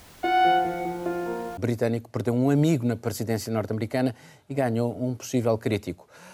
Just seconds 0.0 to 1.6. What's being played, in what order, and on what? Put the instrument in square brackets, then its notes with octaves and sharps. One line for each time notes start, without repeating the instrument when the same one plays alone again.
[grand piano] F4 [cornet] F#5
[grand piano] F3
F3
F3
F4
A#3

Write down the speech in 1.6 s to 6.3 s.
britânico perdeu um amigo na presidência norte-americana e ganhou um possível crítico.